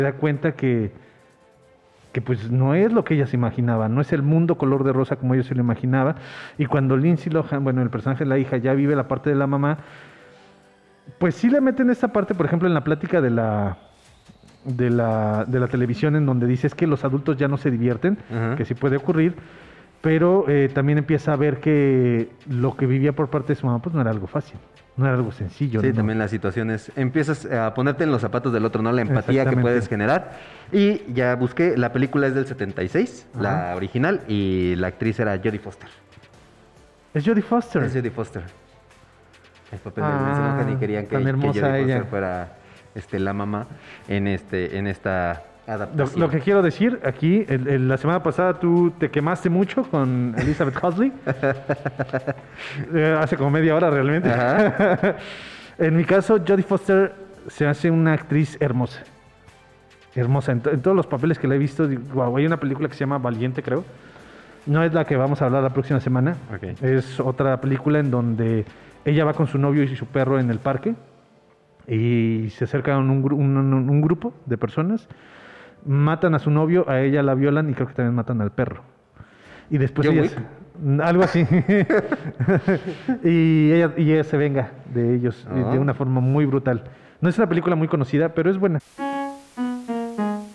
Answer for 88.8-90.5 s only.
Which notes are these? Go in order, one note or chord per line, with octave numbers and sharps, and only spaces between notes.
C#4
B3
A#3
G#3